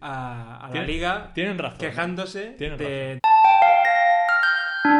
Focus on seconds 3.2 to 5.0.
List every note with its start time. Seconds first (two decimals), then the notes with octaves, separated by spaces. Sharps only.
3.24 A5
3.44 G5
3.62 F5
3.85 A#6
4.29 F6
4.43 G6
4.85 D4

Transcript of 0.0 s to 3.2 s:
a, a la liga tienen razón. quejándose Tienen de, razón.